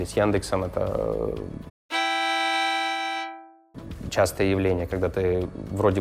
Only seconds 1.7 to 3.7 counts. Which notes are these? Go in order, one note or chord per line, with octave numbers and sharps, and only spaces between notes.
E4 G5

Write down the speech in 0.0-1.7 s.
с Яндексом это э,